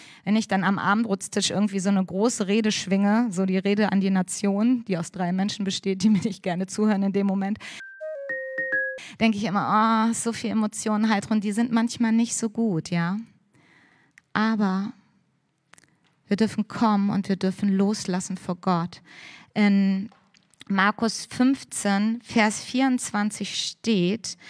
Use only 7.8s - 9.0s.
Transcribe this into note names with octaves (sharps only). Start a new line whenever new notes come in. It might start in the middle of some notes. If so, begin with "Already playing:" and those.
Already playing: G6
D#5
C#5
C5 A#6
A#6
G#6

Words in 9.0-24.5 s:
denke ich immer, oh, so viel Emotionen und die sind manchmal nicht so gut, ja. Aber wir dürfen kommen und wir dürfen loslassen vor Gott. In Markus 15, Vers 24 steht.